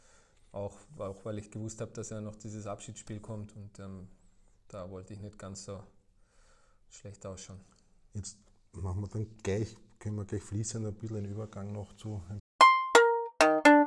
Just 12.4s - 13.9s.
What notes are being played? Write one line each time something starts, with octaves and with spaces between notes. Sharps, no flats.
C6
A#4
D#3
D4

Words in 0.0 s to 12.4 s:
auch, auch weil ich gewusst habe, dass ja noch dieses Abschiedsspiel kommt und ähm, da wollte ich nicht ganz so schlecht ausschauen. Jetzt machen wir dann gleich, können wir gleich fließend ein bisschen einen Übergang noch zu ein